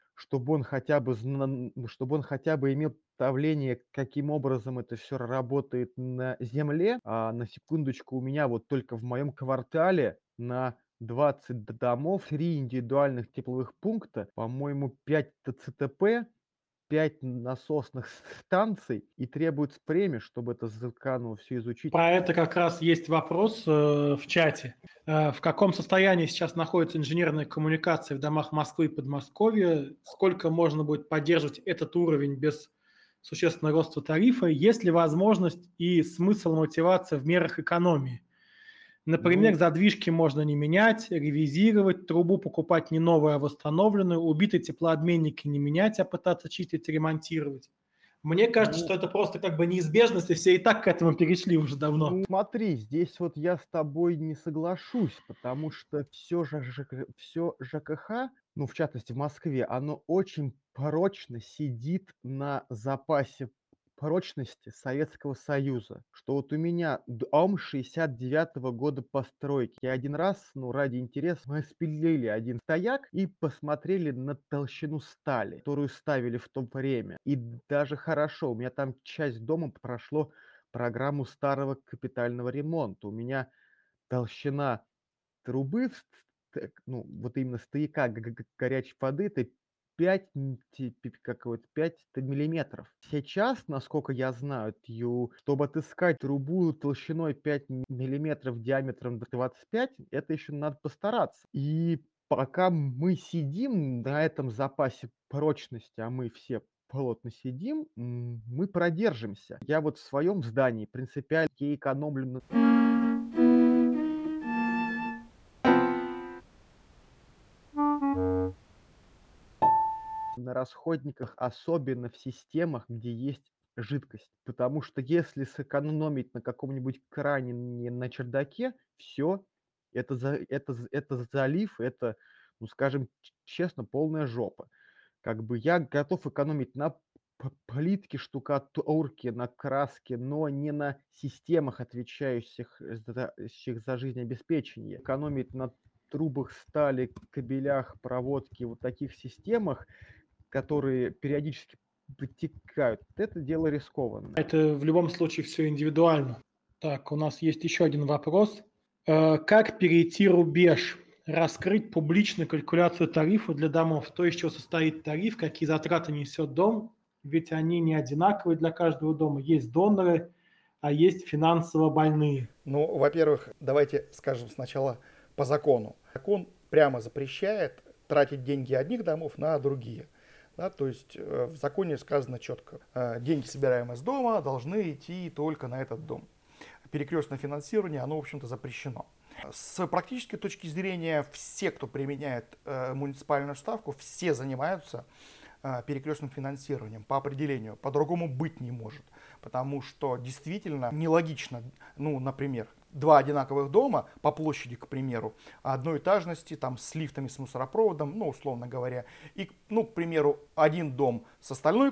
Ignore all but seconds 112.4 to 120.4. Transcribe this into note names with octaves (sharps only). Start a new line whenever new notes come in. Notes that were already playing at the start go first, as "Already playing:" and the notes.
A#3 C#4
B3 E4
D#4
A#3 A5
F3 B3 C4
D4
C#4
F#2
A5